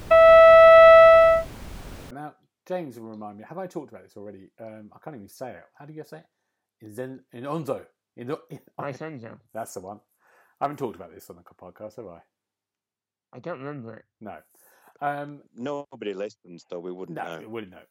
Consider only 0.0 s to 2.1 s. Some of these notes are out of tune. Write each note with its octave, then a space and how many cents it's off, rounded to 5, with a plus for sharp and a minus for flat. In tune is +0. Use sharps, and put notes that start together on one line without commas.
E5 -10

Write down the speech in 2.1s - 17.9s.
Now, James will remind me. Have I talked about this already? Um, I can't even say it. How do you say it? In Zen, in Onzo. In, in, Isonzo. that's the one. I haven't talked about this on the podcast, have I? I don't remember it. No. Um, Nobody listens, though. We wouldn't no, know. it wouldn't know.